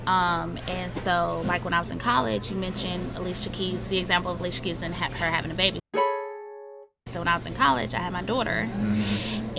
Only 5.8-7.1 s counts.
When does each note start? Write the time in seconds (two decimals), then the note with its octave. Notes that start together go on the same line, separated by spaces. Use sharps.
5.94 G#4 A4 C#5 B5